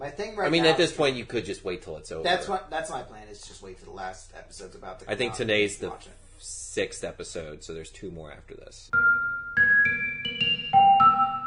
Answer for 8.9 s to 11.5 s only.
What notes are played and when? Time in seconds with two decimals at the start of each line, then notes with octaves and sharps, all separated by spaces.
8.93 F6
9.57 G#6
9.85 D7
10.25 F#7
10.41 F7
10.73 G5
11.00 E6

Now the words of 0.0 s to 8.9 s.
My thing right I mean, now at this point, you could just wait till it's over. That's what that's my plan is just wait for the last episode's about to. I think today's the it. sixth episode, so there's two more after this.